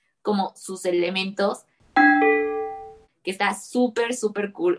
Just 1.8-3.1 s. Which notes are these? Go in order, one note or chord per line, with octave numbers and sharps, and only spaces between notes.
D4 G5
A4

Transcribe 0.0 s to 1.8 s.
como sus elementos,